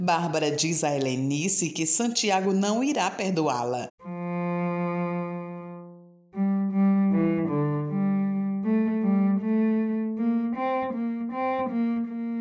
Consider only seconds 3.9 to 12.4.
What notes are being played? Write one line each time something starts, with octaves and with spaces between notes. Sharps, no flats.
F3
G3
G3
E3
D3
G3
A3
G3
A3
A#3
C4
A#3
C4
A#3
A#3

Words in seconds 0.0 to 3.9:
Bárbara diz a Helenice que Santiago não irá perdoá-la.